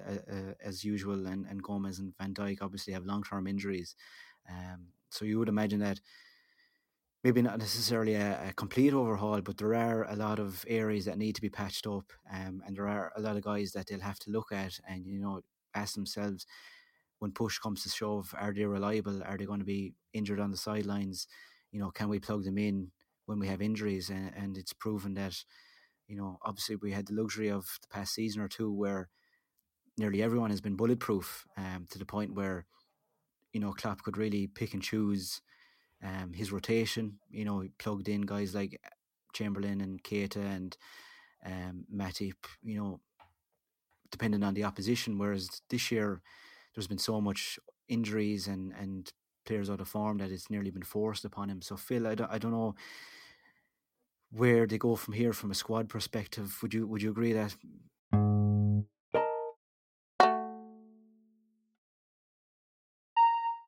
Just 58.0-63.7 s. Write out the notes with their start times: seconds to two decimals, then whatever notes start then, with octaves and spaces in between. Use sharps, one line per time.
58.13 G#2
59.14 A#4 D#5 A5 A#5
60.20 A3 F#4
63.16 A#5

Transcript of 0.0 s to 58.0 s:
uh, uh, as usual, and, and Gomez and Van Dijk obviously have long term injuries, um, so you would imagine that maybe not necessarily a, a, complete overhaul, but there are a lot of areas that need to be patched up, um, and there are a lot of guys that they'll have to look at and you know ask themselves when push comes to shove, are they reliable? Are they going to be injured on the sidelines? You know, can we plug them in? when we have injuries, and, and it's proven that you know obviously we had the luxury of the past season or two where nearly everyone has been bulletproof um, to the point where you know Klopp could really pick and choose um, his rotation. You know, he plugged in guys like Chamberlain and Keita and um, Matip. You know, depending on the opposition. Whereas this year, there's been so much injuries and and players out of form that it's nearly been forced upon him. So Phil, I don't, I don't know where they go from here from a squad perspective. Would you would you agree that